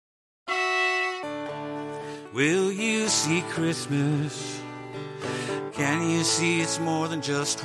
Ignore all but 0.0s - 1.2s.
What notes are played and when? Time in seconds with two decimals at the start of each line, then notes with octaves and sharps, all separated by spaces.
0.49 F#4 E5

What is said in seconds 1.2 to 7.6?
Will you see Christmas? Can you see it's more than just